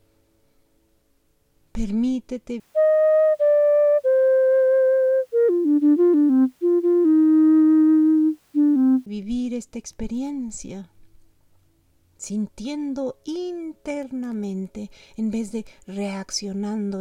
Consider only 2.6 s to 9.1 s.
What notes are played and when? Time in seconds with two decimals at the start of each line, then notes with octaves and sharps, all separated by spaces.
2.75 D#5
3.40 D5
4.04 C5
5.33 A#4
5.49 F4
5.65 D4
5.81 D4
5.98 F4
6.14 D4
6.29 C4
6.62 F4
6.83 F4
7.05 D#4
8.55 D4
8.76 C4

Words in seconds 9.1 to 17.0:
vivir esta experiencia sintiendo internamente en vez de reaccionando